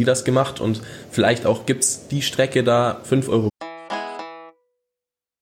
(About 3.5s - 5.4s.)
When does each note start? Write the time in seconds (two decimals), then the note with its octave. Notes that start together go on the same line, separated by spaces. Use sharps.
3.61 E3
3.90 G#3 B3 E4 G#4
4.19 E3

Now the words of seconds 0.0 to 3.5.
die das gemacht und vielleicht auch gibt's die Strecke da fünf Euro